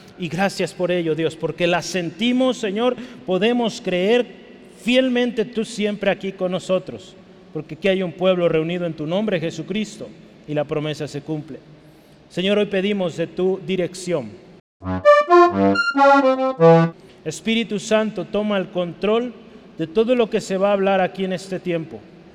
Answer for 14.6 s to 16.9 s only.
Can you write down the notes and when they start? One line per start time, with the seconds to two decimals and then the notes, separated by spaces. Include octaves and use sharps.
14.83 F#2
15.05 D5
15.29 F4
15.49 G2
15.74 F6
15.96 C#4
16.22 C4
16.37 C4
16.60 E3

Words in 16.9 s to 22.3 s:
Espíritu Santo, toma el control de todo lo que se va a hablar aquí en este tiempo.